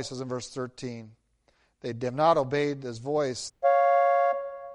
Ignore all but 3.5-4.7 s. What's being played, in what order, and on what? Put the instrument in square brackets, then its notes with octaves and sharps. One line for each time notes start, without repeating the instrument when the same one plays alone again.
[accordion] C#5 F5